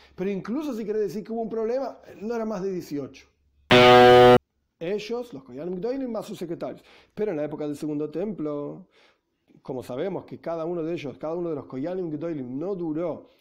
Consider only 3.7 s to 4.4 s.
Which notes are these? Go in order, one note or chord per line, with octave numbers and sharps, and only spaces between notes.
B2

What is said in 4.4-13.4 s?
Ellos, los Koyanim Gdoilim, más sus secretarios. Pero en la época del segundo templo, como sabemos que cada uno de ellos, cada uno de los Koyanim Gdoilim no duró